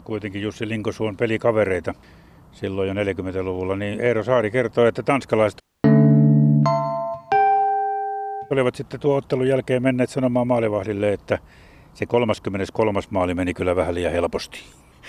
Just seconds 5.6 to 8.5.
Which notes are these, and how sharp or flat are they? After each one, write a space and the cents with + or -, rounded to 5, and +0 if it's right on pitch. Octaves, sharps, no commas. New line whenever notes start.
D3 -5 A3 +0 C#4 +0
E5 +35 A5 +45 C6 -20
G#4 +0 G5 +0